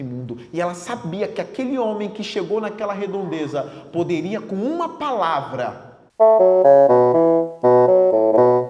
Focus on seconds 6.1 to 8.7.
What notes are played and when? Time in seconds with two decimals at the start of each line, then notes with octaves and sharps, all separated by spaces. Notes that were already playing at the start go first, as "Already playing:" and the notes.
6.20 A3
6.40 F#3
6.64 C#3
6.89 B2
7.14 E3
7.64 B2
7.88 F#3
8.12 A2
8.33 A2
8.37 B2